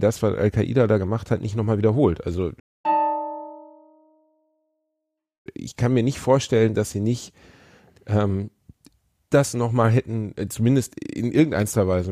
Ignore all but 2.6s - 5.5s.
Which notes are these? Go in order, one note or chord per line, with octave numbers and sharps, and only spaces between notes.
D#4 D5 A5